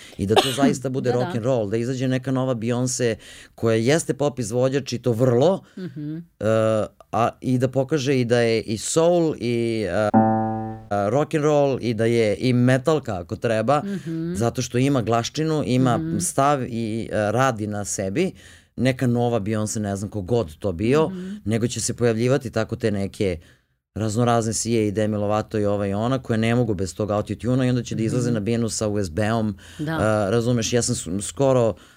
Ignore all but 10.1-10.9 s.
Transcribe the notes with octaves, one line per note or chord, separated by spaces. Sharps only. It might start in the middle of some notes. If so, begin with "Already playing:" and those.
A2